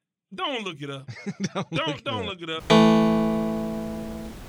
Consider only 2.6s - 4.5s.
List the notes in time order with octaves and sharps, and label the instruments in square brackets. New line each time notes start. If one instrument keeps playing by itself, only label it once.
[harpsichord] E3 A3